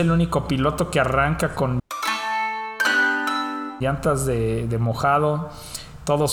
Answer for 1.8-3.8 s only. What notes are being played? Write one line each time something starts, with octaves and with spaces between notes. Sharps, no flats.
D6
A3 E4 A4 E6
G6
B3 D4 G4 F#6
E6